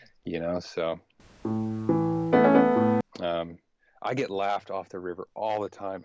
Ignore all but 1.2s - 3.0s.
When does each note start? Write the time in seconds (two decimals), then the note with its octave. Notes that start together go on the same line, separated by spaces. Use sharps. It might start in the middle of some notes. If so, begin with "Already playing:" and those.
1.45 A2
1.89 E3
2.32 A3 B3
2.44 C#4
2.55 B3
2.76 A2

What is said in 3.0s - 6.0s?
um, I get laughed off the river all the time.